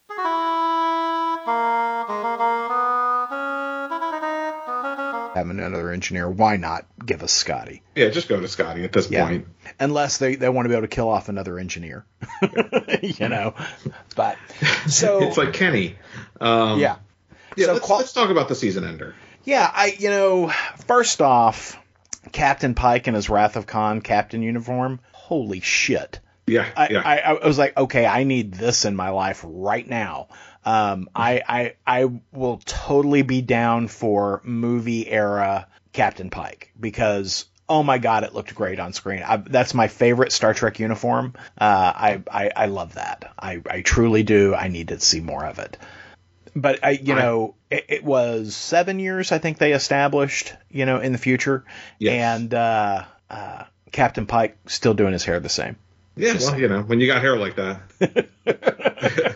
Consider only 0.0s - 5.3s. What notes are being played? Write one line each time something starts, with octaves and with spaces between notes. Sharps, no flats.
G#4
F#4
E4
A#3
G#3
A#3
A#3
B3
C#4
E4
E4
D#4
D#4
B3
C#4
C#4
A#3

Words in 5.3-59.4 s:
have another engineer, why not give us Scotty? yeah, just go to Scotty at this Yeah. point. Unless they, they want to be able to kill off another engineer, you know. But so it's like Kenny. Um, yeah, Yeah. So let's, qual- let's talk about the season ender. Yeah, I you know, first off, Captain Pike in his Wrath of Khan captain uniform. Holy shit. Yeah. I, yeah. I, I was like, okay, I need this in my life right now. Um, I, I I will totally be down for movie era Captain Pike because oh my god, it looked great on screen. I, that's my favorite Star Trek uniform. Uh, I, I I love that. I, I truly do. I need to see more of it. But I, you I- know, it, it was seven years. I think they established, you know, in the future, Yes. and uh, uh, Captain Pike still doing his hair the same. yeah. Well, you know, when you got hair like that,